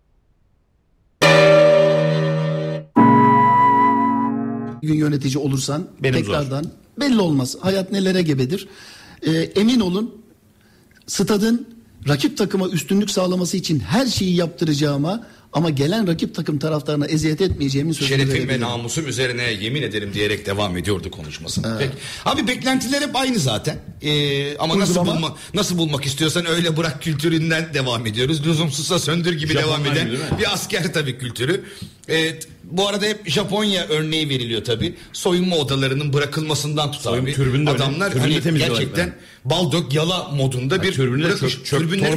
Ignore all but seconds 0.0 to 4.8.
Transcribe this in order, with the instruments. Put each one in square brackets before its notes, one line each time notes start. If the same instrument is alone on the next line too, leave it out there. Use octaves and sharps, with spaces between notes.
[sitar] D#2 D5
[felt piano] A#2 C#3 G#3 [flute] B5